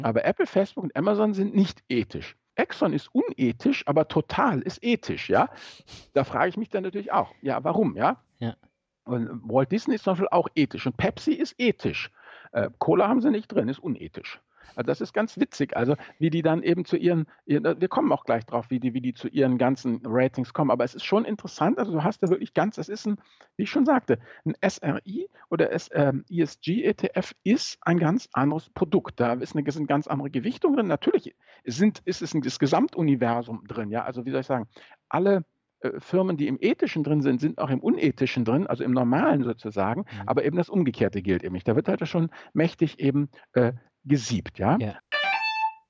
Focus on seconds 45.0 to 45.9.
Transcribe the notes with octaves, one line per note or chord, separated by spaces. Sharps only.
D5
G5
A5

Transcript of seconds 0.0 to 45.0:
Aber Apple, Facebook und Amazon sind nicht ethisch. Exxon ist unethisch, aber Total ist ethisch, ja. Da frage ich mich dann natürlich auch, ja, warum, ja? ja. Und Walt Disney ist zum Beispiel auch ethisch und Pepsi ist ethisch. Äh, Cola haben sie nicht drin, ist unethisch. Also das ist ganz witzig, also wie die dann eben zu ihren, wir kommen auch gleich drauf, wie die, wie die zu ihren ganzen Ratings kommen, aber es ist schon interessant, also du hast da wirklich ganz, das ist ein, wie ich schon sagte, ein SRI oder S, ähm, ESG-ETF ist ein ganz anderes Produkt, da ist eine, sind ganz andere Gewichtung drin, natürlich sind, ist es ein, das Gesamtuniversum drin, ja, also wie soll ich sagen, alle äh, Firmen, die im Ethischen drin sind, sind auch im Unethischen drin, also im Normalen sozusagen, mhm. aber eben das Umgekehrte gilt eben nicht. Da wird halt schon mächtig eben äh, gesiebt, ja? ja.